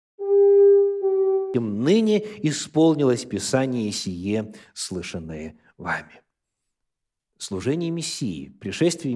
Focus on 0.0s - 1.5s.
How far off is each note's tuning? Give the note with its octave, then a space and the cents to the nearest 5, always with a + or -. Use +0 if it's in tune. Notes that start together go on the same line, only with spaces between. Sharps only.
G4 +35
G4 -30